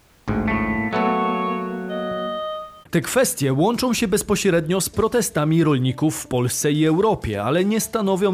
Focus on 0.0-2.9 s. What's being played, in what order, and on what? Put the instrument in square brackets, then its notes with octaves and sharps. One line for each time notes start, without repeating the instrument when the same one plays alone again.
[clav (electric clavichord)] A1 D2 G#2 [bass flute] A#3
[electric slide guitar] A2 A3
[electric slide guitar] F#3 [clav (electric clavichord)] A3 B3 A4 [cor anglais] C#5
[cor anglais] D#5